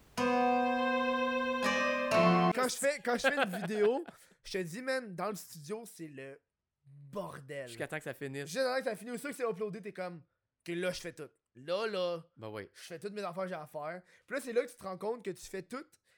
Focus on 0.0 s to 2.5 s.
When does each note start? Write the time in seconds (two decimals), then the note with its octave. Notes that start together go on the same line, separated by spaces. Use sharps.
0.17 B3 C5
1.63 D5 D#5 G#5
2.11 F3 A3 F#4 C6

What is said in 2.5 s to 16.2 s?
Quand je fais, quand je fais une vidéo, je te dis, man, dans le studio, c'est le bordel. Jusqu'à temps que ça finisse. Avant que ça finit, aussi que c'est uploadé, t'es comme, que là, je fais tout. Là, là, Ben oui. je fais toutes mes affaires que j'ai à faire. Puis là, c'est là que tu te rends compte que tu fais toutes